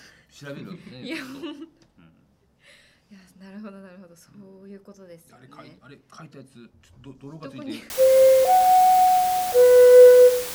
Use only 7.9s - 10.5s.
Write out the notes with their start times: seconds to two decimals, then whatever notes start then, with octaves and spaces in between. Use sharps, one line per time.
7.98 C5
8.47 F#5
9.54 B4